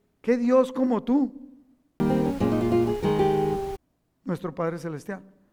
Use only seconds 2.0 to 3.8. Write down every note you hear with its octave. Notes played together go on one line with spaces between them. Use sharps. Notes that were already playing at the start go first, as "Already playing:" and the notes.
Already playing: D#3 G3 A#3
C4
C#4
A#2 G#3 C#4
D#4
F4
F4
G#4
D#3 G#3 A#4
G4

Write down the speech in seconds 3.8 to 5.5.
nuestro Padre Celestial,